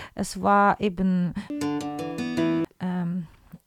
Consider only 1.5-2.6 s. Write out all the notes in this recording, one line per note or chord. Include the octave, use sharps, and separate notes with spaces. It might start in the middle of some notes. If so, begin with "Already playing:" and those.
Already playing: D4
D3
D3
E3
B3
E3 E4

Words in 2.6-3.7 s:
ähm,